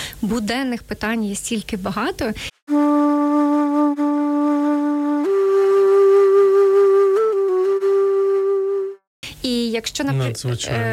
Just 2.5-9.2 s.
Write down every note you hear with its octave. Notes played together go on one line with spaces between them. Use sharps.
D4
D4
G4
A4
G4
F#4
G4
G4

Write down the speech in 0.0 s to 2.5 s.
буденних питань є стільки багато.